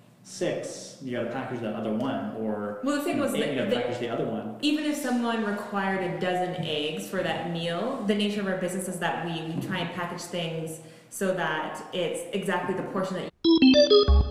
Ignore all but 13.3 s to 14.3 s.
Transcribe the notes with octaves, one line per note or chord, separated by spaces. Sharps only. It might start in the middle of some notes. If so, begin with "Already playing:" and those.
E4
C4
D5
G#4
C#2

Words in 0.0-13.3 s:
six. You got to package that other one or Well, the thing you know, was eight, that you got to package the other one. Even if someone required a dozen eggs for that meal, the nature of our business is that we, we try and package things so that it's exactly the portion that